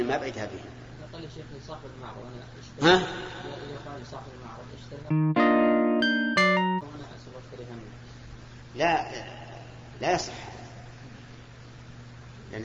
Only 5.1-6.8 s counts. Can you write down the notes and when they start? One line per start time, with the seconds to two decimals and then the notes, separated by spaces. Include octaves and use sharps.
5.11 D#3
5.36 A#3 D4 D#4 F4 D#5
6.02 G6
6.37 F#3 D5 C7
6.57 A#5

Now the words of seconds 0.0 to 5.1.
مما بعتها به. قال الشيخ صاحب المعرض أنا ها؟ قال صاحب المعرض اشتريها